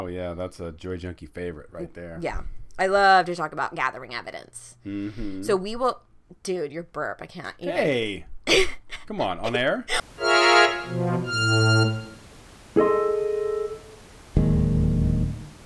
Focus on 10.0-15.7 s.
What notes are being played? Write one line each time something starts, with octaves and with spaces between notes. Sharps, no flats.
F4 G#4 A#4 C#5 E5 F6
B2 F3
A2 F6
G#4 A4 D#5 C6
D1 D#2 D#3 G#3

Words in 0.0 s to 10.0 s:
Oh yeah, that's a Joy Junkie favorite right there. Yeah. I love to talk about gathering evidence. Mm-hmm. So we will, dude, your burp, I can't even. Hey, come on, on air?